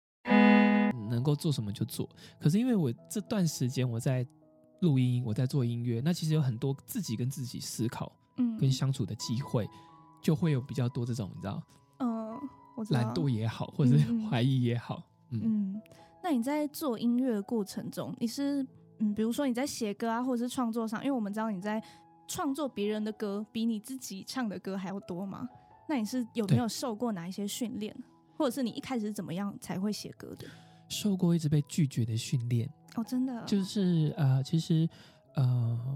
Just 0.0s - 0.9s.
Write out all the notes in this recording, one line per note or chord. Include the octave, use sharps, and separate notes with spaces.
G#3 B3